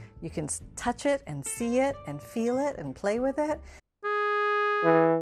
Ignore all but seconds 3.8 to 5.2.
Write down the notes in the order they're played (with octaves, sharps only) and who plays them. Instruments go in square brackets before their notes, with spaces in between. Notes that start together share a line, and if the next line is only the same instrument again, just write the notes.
[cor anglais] G#4
[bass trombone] E3